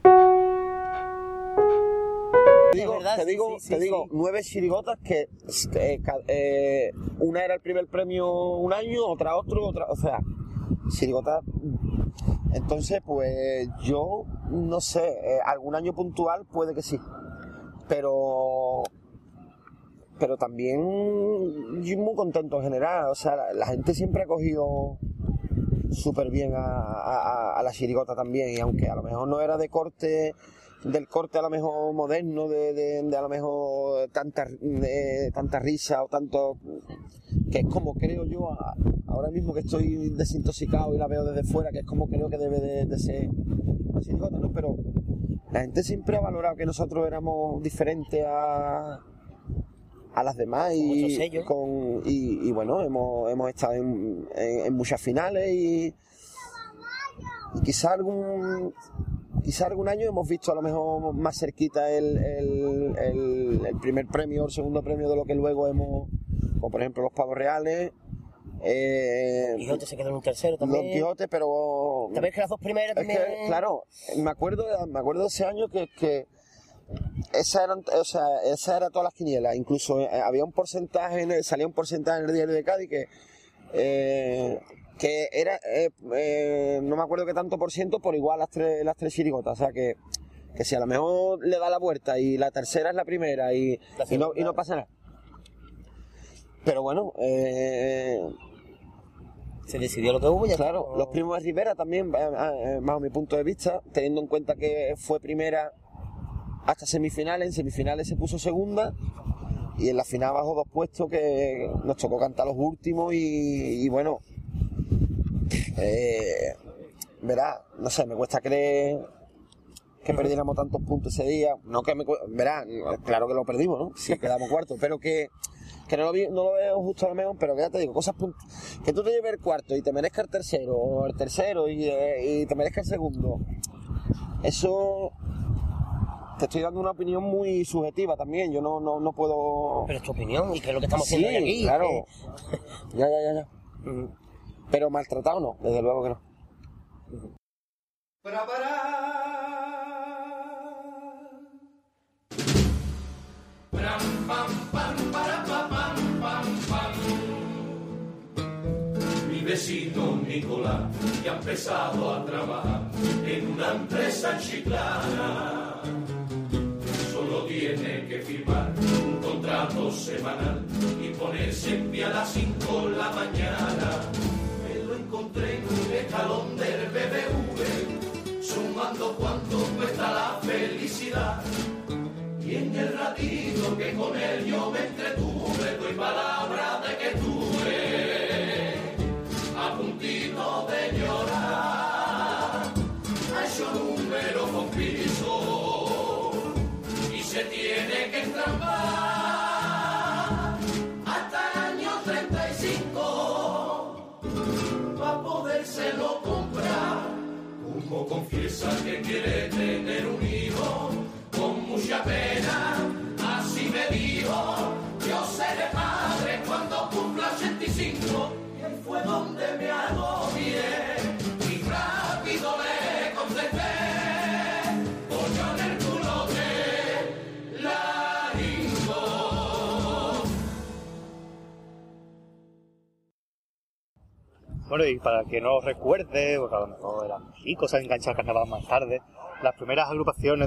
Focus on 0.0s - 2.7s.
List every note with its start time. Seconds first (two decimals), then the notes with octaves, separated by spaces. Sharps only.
0.05 F#4
1.57 G#4
2.33 B4
2.46 C#5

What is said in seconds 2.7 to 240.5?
digo, verdad, te digo, sí, sí, te digo, nueve chirigotas que eh, eh, una era el primer premio un año, otra otro, otra, o sea, chirigotas. Entonces, pues yo no sé, eh, algún año puntual puede que sí, pero pero también yo muy contento en general, o sea, la, la gente siempre ha cogido súper bien a, a- la chirigota también y aunque a lo mejor no era de corte del corte a lo mejor moderno de, de- a lo mejor tanta de tanta risa o tanto que es como creo yo ahora mismo que estoy desintoxicado y la veo desde fuera que es como creo que debe de, de ser la chirigota ¿no? pero la gente siempre ha valorado que nosotros éramos diferentes a a las demás y, con, y, y bueno, hemos, hemos estado en, en- en muchas finales y, y quizá algún quizá algún año hemos visto a lo mejor más cerquita el, el, el- el primer premio o el segundo premio de lo que luego hemos, como por ejemplo los pavos reales, eh, Quijote se quedó en un tercero Don también. Quijote, pero También que las dos primeras es también. que, claro, me acuerdo, me acuerdo de ese año que, que esa eran, o sea, esa era todas las quinielas. Incluso eh, había un porcentaje, en el- salía un porcentaje en el diario de Cádiz que, eh, que era, eh, eh, no me acuerdo qué tanto por ciento, por igual las tres, las tres chirigotas. O sea que, que si a lo mejor le da la vuelta y la tercera es la primera y, La y, no, y no pasa nada. Pero bueno, Se decidió lo que hubo ya. Claro, los primos de Rivera también, bajo mi punto de vista, teniendo en cuenta que fue primera hasta semifinales, en semifinales se puso segunda y en la final bajó dos puestos que nos tocó cantar los últimos y, y bueno, eh, verá, no sé, me cuesta creer que perdiéramos tantos puntos ese día, no que me verá, claro que lo perdimos, ¿no? Si quedamos cuartos, pero que que no lo, vi- no lo veo justo a lo mejor, pero que ya te digo, cosas que tú te lleves el cuarto y te merezca el tercero, o el tercero y, eh, y te merezca el segundo, eso te estoy dando una opinión muy subjetiva también, yo no, no, no puedo... Pero es tu opinión y que es lo que estamos Sí, haciendo aquí. claro. que- Ya, ya, ya, ya. Pero maltratado no, desde luego que no. Mi vecino Nicolás ya ha empezado a trabajar en una empresa chiclana. Solo tiene que firmar un contrato semanal y ponerse en pie a las 5 de la mañana. Me lo encontré en un escalón del BBV, sumando cuánto cuesta la felicidad. Y en el ratito que con él yo me entretuve, doy palabra de que tuve Como confiesa que quiere tener un hijo con mucha pena, así me dijo, yo seré padre cuando cumpla 85. Y ahí fue donde me agobié Bueno, y para que no lo recuerde, porque a lo mejor eran chicos, se han enganchado al carnaval más tarde, las primeras agrupaciones